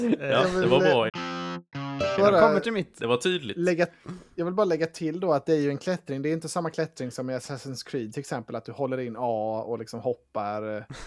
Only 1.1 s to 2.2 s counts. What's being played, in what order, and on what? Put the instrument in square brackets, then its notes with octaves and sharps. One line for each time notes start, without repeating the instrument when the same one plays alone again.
[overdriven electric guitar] F3 C4
C#3
[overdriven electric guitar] G4 E5 [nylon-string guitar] D5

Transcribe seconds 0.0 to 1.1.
Eh, Ja, vill det var bra.